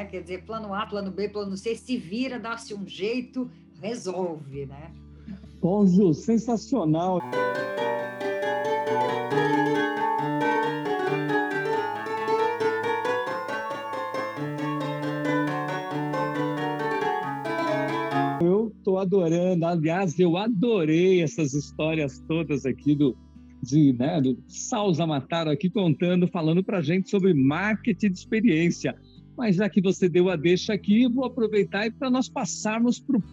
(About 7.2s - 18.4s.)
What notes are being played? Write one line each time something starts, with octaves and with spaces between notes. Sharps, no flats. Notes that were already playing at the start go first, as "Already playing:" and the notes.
Already playing: B2
G3 B4
G3 C5
B2 A#4
G3
G3 G4
B2 G#4
G3 A4
B2 A4
B4
F#3 A#4
D3 G#4
A#4
A4
D3 G#4
A4
A3 G#4
A3
D3
A3 A#4
A4
D3 A#4
F#3 G#4
F#4
D3 G4
F#3 G#4
D3 G4
A4
A2 G#4
A2
A4
A3
A4
A2 A#4
A2 A4
A2 A#4
F#3 B4
A2 C5
A3 C#5
A2 C#5
A2 C5
A2 C5
D3
D3 C#5
D3 C5
D3 C5
D3 B4
F#3 C5
F#3 C#5
D3
A3 C5
D3 B4
F#3 A#4
A3 A4
G4
F#3 G#4
C#3
A3 E4
E4
C#3 D#4
A3 E4
C#3 F4